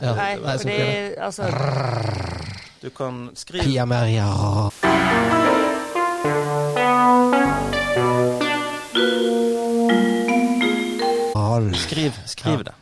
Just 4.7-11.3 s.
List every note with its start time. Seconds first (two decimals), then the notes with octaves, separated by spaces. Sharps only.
4.83 C2 F#2 F#3 E4 G4 A6
5.10 A#2 A#3 A#4 A6
5.30 D#4 E4 B5 E6
5.44 C4 D#4 E4 A4 A#4 D5
5.95 F4
6.24 D3
6.76 B3
7.32 C#4
7.45 G1
7.73 D5
7.96 B2
8.41 D4
8.95 A#3 F4 F#4 B4
9.89 G3 G#3 F4
10.28 B3 F5
10.61 A3 F4 G#4
10.99 A#4 G5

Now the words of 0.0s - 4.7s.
Ja. Nei, nei, fordi altså Du kan skrive Pia Maria